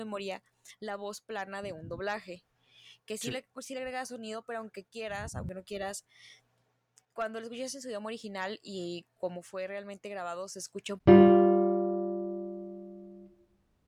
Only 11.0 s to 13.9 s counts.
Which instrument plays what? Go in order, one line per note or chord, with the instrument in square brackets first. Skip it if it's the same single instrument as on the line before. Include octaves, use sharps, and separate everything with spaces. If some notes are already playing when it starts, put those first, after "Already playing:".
[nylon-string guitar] G3 F4